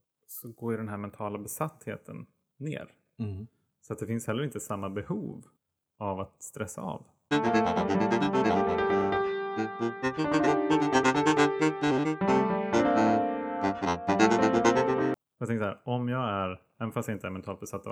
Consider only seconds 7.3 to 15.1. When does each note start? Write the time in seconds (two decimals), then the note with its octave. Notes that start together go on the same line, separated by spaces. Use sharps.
7.31 D3 A3
7.43 A#2
7.46 A#3
7.53 A2 A3
7.65 F2
7.76 F2 G3
7.88 G2
7.95 G3
7.99 A2 A3
8.11 A#2
8.21 D3 G3
8.33 C3 A3
8.44 A2 A#3
8.50 F2
8.55 G2 G4
8.67 F2 A4
8.78 G4
8.90 G2 G4
9.01 G4
9.12 G4
9.57 A2
9.80 A#2
10.03 C3
10.18 D#3
10.24 D4
10.31 D#3 D#4
10.39 F4
10.43 C3
10.47 D3 G4
10.70 D#3 A4
10.81 D3
10.93 C3 G4
11.03 C3 G4
11.15 D3 A4
11.26 D#3 A4
11.37 D3 G4
11.61 D#3
11.82 D3
11.91 C3
11.98 D3
12.05 D#3
12.21 G3
12.27 C3 A3
12.50 G3
12.73 A#2 D4
12.79 C4
12.85 A#3
12.95 A2 A3
13.06 A#3
13.63 G2
13.82 G2
13.86 F2
14.08 G2 G3
14.19 A2
14.23 A3
14.30 A#2
14.39 A2 C4
14.53 A#2 A#3
14.64 A#2 C4
14.75 C3 A4
14.88 C3 G4
14.98 C3 D#4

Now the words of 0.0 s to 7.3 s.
så går ju den här mentala besattheten ner. Mm. Så att det finns heller inte samma behov av att stressa av.